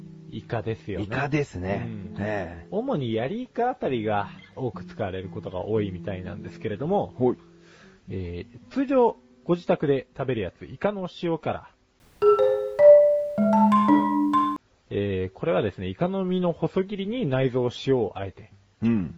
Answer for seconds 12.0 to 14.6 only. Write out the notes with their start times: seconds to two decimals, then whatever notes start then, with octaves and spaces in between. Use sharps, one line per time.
12.22 G#4
12.39 C5
12.79 D5
13.38 G#3
13.53 A5
13.72 C6
13.88 D4
14.33 C6